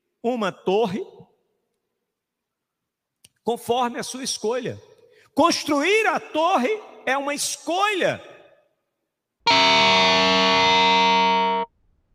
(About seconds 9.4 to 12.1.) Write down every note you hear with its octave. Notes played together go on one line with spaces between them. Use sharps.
A#4 E5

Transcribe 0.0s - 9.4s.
uma torre conforme a sua escolha. Construir a torre é uma escolha.